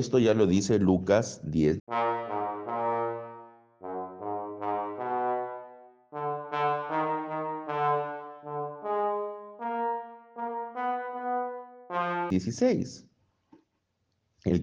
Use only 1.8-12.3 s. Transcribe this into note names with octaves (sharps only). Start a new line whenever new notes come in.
A#2
G#2
A#2
F#2
G#2
G#2
B2
D3
D3
D#3
D#3
D3
D3
G#3
A#3
A#3
B3
B3
F3